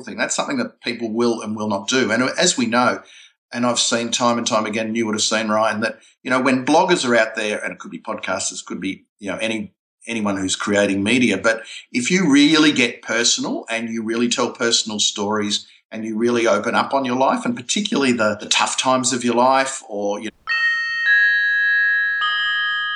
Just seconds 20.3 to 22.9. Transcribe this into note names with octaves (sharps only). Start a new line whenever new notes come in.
E6 A#6 E7
G#6
D#6 G7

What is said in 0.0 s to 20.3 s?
thing. That's something that people will and will not do. And as we know, and I've seen time and time again, you would have seen Ryan that you know when bloggers are out there, and it could be podcasters, could be you know any anyone who's creating media, but if you really get personal and you really tell personal stories and you really open up on your life and particularly the, the tough times of your life or you